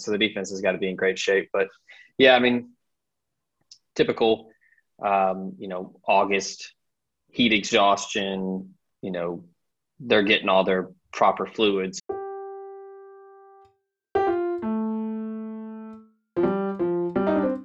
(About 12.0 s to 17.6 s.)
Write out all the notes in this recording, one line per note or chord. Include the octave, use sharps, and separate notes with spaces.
G4
G4
F4
A3
F3
G3
F3
G3
D#4
D4
C4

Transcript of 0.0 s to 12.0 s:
So the defense has got to be in great shape. But yeah, I mean, typical, um, you know, August heat exhaustion. You know, they're getting all their proper fluids.